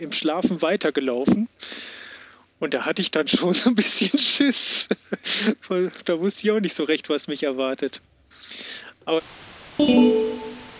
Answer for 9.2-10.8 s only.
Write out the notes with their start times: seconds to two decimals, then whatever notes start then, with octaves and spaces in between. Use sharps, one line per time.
9.79 D4
9.88 B3
9.97 A4